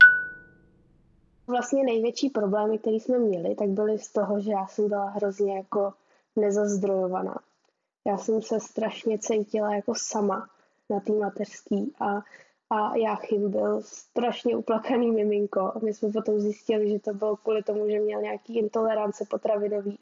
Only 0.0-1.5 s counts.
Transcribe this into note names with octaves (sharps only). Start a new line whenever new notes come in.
F#6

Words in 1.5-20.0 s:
vlastně největší problémy, které jsme měli, tak byly z toho, že já jsem byla hrozně jako nezazdrojovaná. Já jsem se strašně cítila jako sama na té mateřský a a Jáchym byl strašně uplakaný miminko. A my jsme potom zjistili, že to bylo kvůli tomu, že měl nějaký intolerance potravinový